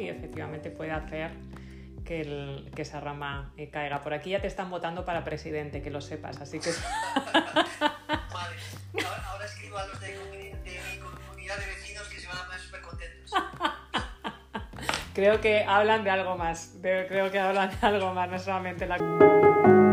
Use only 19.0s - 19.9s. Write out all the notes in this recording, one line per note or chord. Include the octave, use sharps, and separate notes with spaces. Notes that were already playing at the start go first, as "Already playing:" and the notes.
Already playing: E3 G#4
D#4 G#4
G#4
G#2 F#4